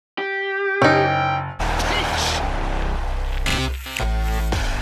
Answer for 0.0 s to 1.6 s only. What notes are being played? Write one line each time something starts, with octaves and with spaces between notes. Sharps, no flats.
G4
F#1 C#4 D#4 G5